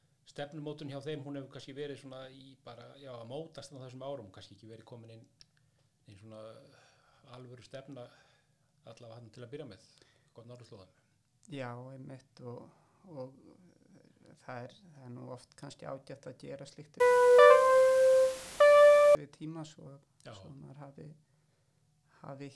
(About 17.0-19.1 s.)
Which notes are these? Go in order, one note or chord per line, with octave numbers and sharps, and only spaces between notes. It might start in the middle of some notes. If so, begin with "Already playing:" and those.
Already playing: B4
D5
C5
D5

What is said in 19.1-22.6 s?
yfir tíma svo, svo maður hafi, hafi